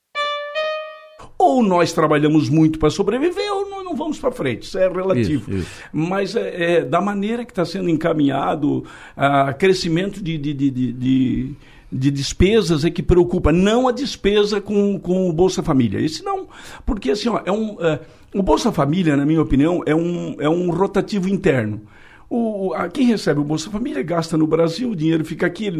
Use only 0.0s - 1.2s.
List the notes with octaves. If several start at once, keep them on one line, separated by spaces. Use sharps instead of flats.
D5
D#5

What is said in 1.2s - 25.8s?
ou nós trabalhamos muito para sobreviver, ou nós não vamos para frente. Isso é relativo. Isso, isso. Mas é, é, da maneira que está sendo encaminhado, a crescimento de, de, de, de de despesas é que preocupa, não a despesa com, com o Bolsa Família. Esse não, porque assim, ó, é um, é, o Bolsa Família, na minha opinião, é um, é um rotativo interno. O, a, quem recebe o Bolsa Família gasta no Brasil, o dinheiro fica aqui, ele